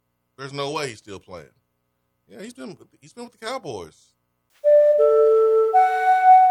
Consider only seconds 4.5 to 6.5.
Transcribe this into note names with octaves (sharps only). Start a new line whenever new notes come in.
D5
A4
F#5